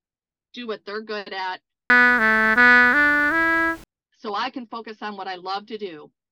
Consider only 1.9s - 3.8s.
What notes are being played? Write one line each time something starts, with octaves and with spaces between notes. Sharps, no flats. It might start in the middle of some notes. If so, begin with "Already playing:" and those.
Already playing: B3
A3
B3
D4
E4